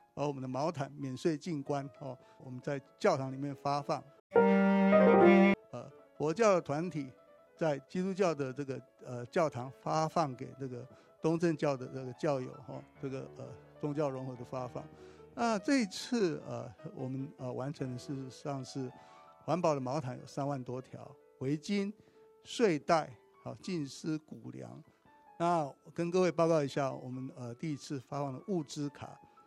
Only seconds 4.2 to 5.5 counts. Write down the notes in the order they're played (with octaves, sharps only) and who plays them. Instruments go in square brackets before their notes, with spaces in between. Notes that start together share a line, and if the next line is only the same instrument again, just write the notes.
[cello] G3 [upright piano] A#4
[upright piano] D#5
C5
A#4
G4
[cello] G3 [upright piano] F4